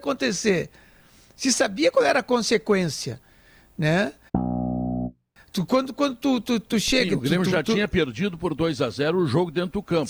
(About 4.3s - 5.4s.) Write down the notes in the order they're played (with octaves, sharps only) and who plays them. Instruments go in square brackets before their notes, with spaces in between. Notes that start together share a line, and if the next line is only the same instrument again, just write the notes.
[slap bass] B1